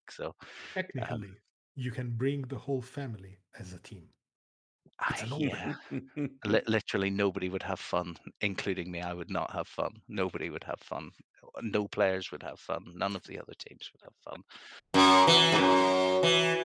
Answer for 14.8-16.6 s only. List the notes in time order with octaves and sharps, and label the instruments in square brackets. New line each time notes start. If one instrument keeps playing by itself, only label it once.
[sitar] F#2
E3
G#2
F#2
E3